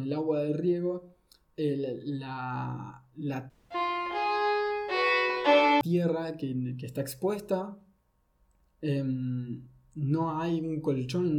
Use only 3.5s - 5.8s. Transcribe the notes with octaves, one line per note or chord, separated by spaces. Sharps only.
F4
G#4
F#4 B4
D4 A4